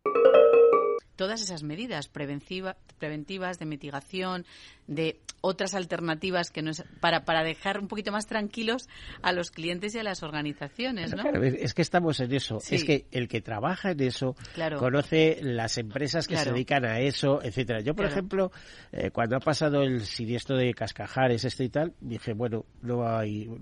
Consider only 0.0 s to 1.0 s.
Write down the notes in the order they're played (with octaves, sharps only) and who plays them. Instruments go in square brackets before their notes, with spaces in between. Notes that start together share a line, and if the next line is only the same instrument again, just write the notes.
[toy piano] G#4
A#4
C5
A#4 D5
A#4
G#4